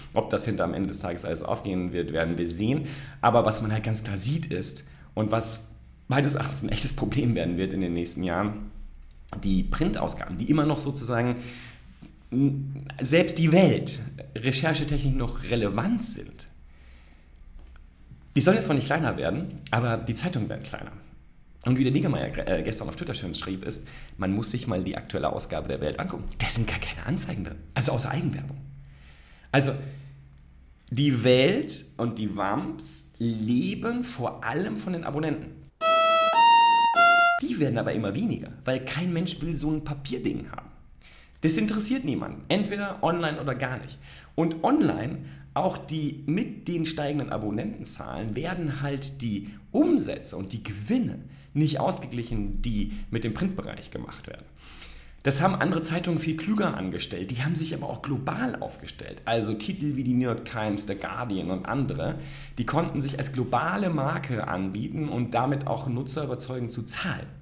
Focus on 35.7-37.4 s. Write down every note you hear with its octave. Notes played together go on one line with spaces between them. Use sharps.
E5
A#5
F5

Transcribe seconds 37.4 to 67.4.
Die werden aber immer weniger, weil kein Mensch will so ein Papierding haben. Das interessiert niemanden. Entweder online oder gar nicht. Und online, auch die mit den steigenden Abonnentenzahlen, werden halt die Umsätze und die Gewinne nicht ausgeglichen, die mit dem Printbereich gemacht werden. Das haben andere Zeitungen viel klüger angestellt. Die haben sich aber auch global aufgestellt. Also Titel wie die New York Times, The Guardian und andere, die konnten sich als globale Marke anbieten und damit auch Nutzer überzeugen zu zahlen